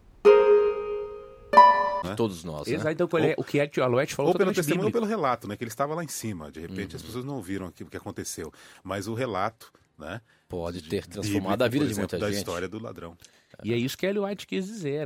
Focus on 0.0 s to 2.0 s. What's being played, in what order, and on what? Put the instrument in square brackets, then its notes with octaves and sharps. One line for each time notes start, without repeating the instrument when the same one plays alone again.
[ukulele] G#4 A#4 C5
D5 B5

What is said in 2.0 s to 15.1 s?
De todos nós. né? Exato, então o que- o que a Aloete falou Ou pelo testemunho ou bíblico. pelo relato, né? Que ele estava lá em cima. De repente as pessoas não ouviram aquilo que aconteceu. Mas o relato, né? Pode de- ter transformado bíblico, a vida de exemplo, muita da gente. história do ladrão. E é isso que a Ellen White quis dizer.